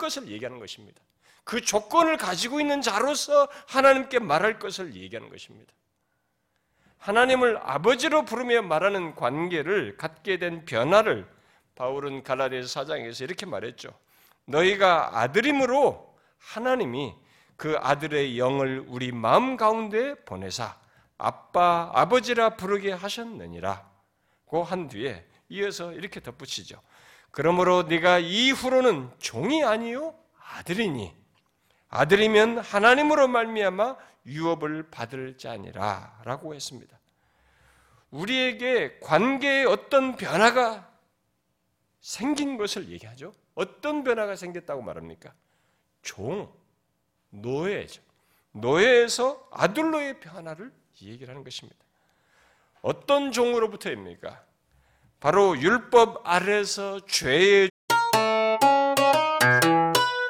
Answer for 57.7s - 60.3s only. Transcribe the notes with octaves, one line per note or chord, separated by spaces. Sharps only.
A#4
A3
C#4
C#4
D#4
B2
E3
B4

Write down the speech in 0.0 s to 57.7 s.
것을 얘기하는 것입니다. 그 조건을 가지고 있는 자로서 하나님께 말할 것을 얘기하는 것입니다. 하나님을 아버지로 부르며 말하는 관계를 갖게 된 변화를 바울은 갈라디아 사장에서 이렇게 말했죠. 너희가 아들임으로 하나님이 그 아들의 영을 우리 마음 가운데 보내사 아빠, 아버지라 부르게 하셨느니라. 고한 뒤에 이어서 이렇게 덧붙이죠. 그러므로 네가 이후로는 종이 아니요 아들이니 아들이면 하나님으로 말미암아 유업을 받을 자니라라고 했습니다. 우리에게 관계에 어떤 변화가 생긴 것을 얘기하죠. 어떤 변화가 생겼다고 말합니까? 종, 노예죠. 노예에서 아들로의 변화를 얘기를 하는 것입니다. 어떤 종으로부터입니까? 바로 율법 아래서 죄의